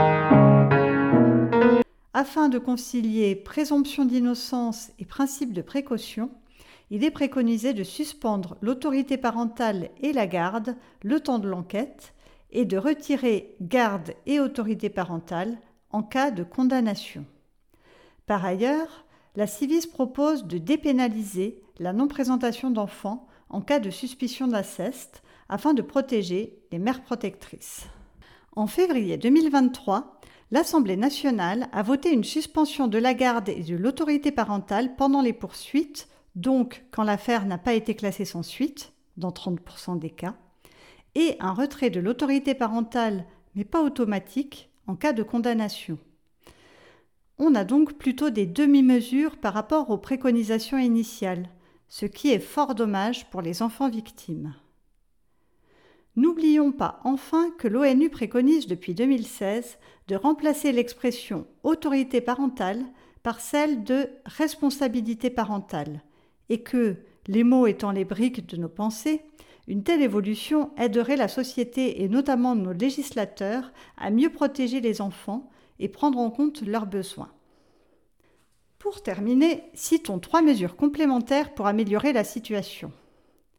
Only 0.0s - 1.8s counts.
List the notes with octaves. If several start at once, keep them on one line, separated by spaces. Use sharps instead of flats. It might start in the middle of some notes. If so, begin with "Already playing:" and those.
Already playing: D#3 G#3 D#4
C#3 G#3 C#4
C#3 C#4
B2 A#3 E4
A#3
B3